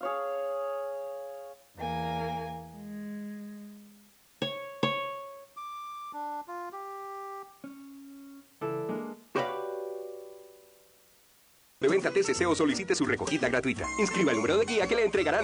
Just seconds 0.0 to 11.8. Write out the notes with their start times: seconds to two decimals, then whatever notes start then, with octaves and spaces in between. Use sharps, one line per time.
0.01 G#4 C#5 F5
1.77 E2 A#3 G#5
2.75 G#3
4.42 C#5
4.83 C#5
5.57 D6
6.13 D4
6.48 F4
6.72 G4
7.64 C#4
8.61 C#2 E3 A4 D5
8.89 G#3 A#3 D4
9.36 F#4 G4 B4 C#5 D5 F5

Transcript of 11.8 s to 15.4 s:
de venta TCC o solicite su recogida gratuita. Inscriba el número de guía que le entregarán